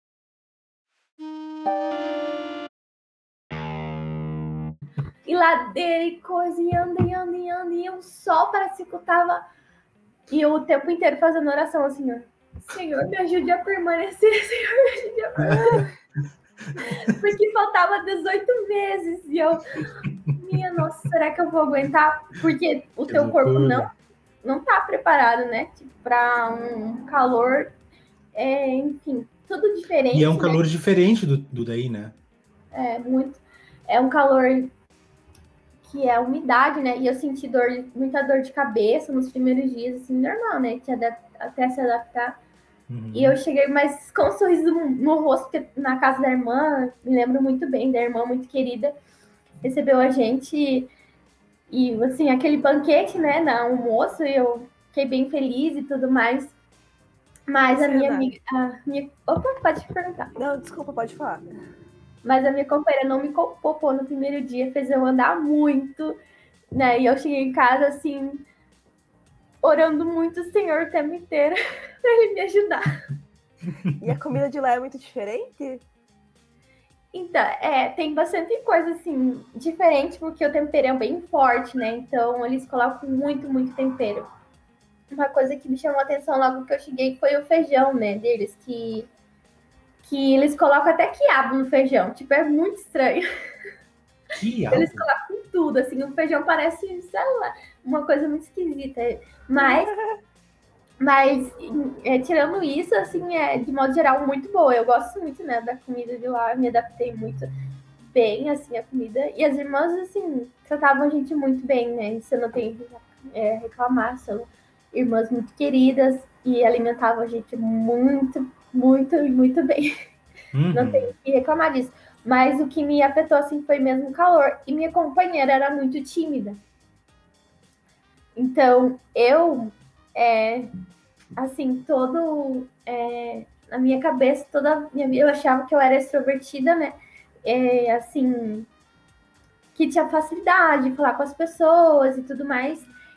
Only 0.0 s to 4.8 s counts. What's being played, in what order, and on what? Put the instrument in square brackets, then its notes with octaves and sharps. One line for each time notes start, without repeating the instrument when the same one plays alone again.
[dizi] D#4
[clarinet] D5 [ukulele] G5
[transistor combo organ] D4 F4
[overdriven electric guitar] D#2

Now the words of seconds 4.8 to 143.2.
e ladeira e coisa, e anda, e anda, e anda, e o sol parece que eu tava e o tempo inteiro fazendo oração assim, ó. Senhor, me ajude a permanecer, Senhor, me ajude a permanecer. Porque faltava 18 meses. E eu, minha nossa, será que eu vou aguentar? Porque o que teu corpo não, não tá preparado, né? Tipo, pra um calor, é, enfim, tudo diferente. E é um né? calor diferente do, do daí, né? É, muito. É um calor que é a umidade, né? E eu senti dor, muita dor de cabeça nos primeiros dias, assim, normal, né? até se adaptar. Uhum. E eu cheguei mais com um sorriso no, no, rosto, porque na casa da irmã, me lembro muito bem, da irmã muito querida, recebeu a gente e, assim, aquele banquete, né, na almoço, e eu fiquei bem feliz e tudo mais. Mas a minha amiga. A minha... Opa, pode perguntar. Não, desculpa, pode falar. Mas a minha companheira não me poupou no primeiro dia, fez eu andar muito, né? E eu cheguei em casa assim, orando muito o Senhor o tempo inteiro para ele me ajudar. E a comida de lá é muito diferente? Então, é, tem bastante coisa assim, diferente, porque o tempero é bem forte, né? Então eles colocam muito, muito tempero. Uma coisa que me chamou a atenção logo que eu cheguei foi o feijão, né, deles, que que eles colocam até quiabo no feijão. Tipo, é muito estranho. Quiabo? Eles colocam tudo, assim, o feijão parece, sei lá, uma coisa muito esquisita. Mas, mas é, tirando isso, assim, é de modo geral muito boa. Eu gosto muito, né, da comida de lá, me adaptei muito bem, assim, a comida. E as irmãs, assim, tratavam a gente muito bem, né? Isso eu não tenho que é, reclamar, são irmãs muito queridas e alimentavam a gente muito muito, muito bem. Uhum. Não tenho que reclamar disso. Mas o que me afetou assim foi mesmo o calor. E minha companheira era muito tímida. Então, eu, é, assim, todo. É, na minha cabeça, toda minha vida, eu achava que eu era extrovertida, né? é, assim, que tinha facilidade de falar com as pessoas e tudo mais.